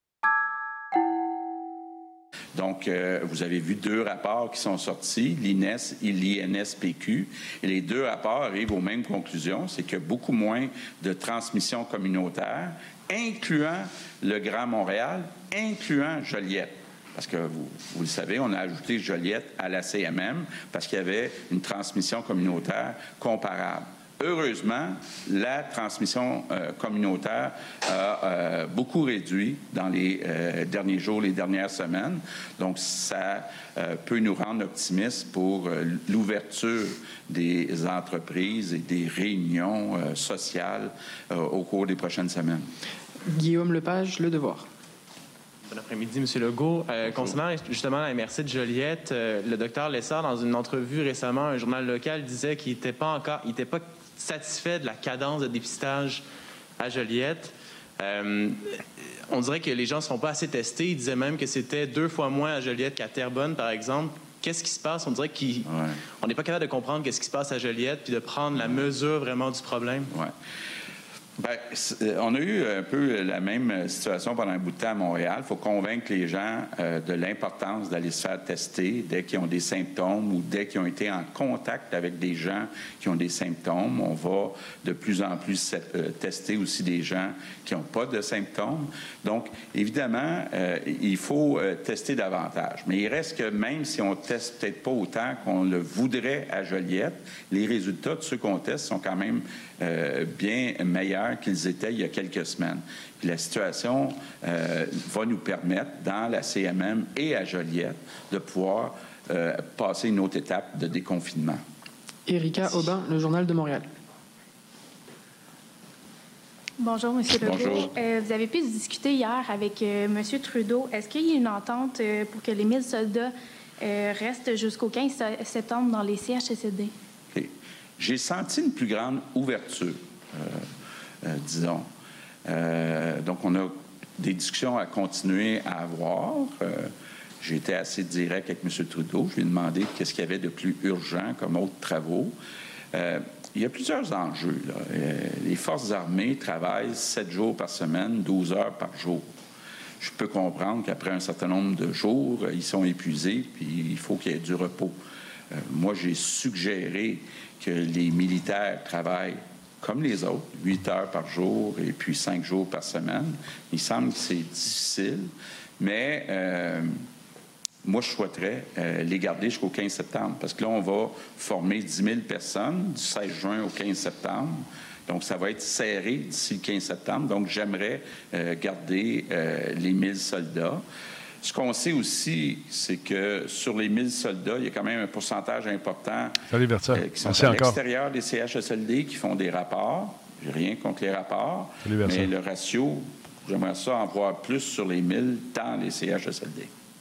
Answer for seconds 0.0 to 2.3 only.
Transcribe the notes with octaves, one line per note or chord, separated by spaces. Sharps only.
A5 D6 E6 G#6
E4 F#5 G5